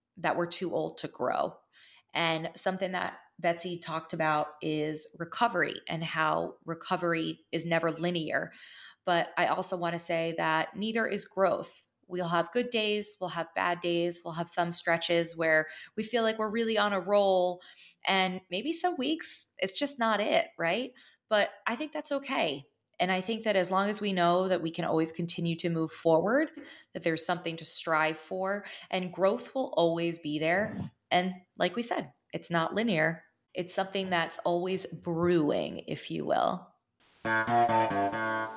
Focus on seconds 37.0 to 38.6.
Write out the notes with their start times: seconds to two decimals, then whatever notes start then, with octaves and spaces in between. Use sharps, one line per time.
37.25 A2
37.47 A#2
37.69 A2
37.90 G2
38.12 A2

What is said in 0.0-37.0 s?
that we're too old to grow. And something that Betsy talked about is recovery and how recovery is never linear. But I also want to say that neither is growth. We'll have good days, we'll have bad days, we'll have some stretches where we feel like we're really on a roll. And maybe some weeks it's just not it, right? But I think that's okay. And I think that as long as we know that we can always continue to move forward, that there's something to strive for, and growth will always be there. And like we said, it's not linear, it's something that's always brewing, if you will.